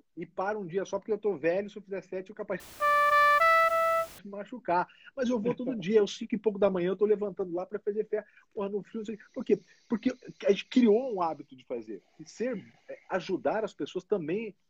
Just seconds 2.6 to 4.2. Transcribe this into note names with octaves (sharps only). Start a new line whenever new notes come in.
D5
D5
E5
E5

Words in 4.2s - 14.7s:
de me machucar. Mas eu vou todo dia, eu cinco e pouco da manhã, eu tô levantando lá para fazer fé. Porra, no frio. Por quê? Porque a gente criou um hábito de fazer. E ser, é, ajudar as pessoas também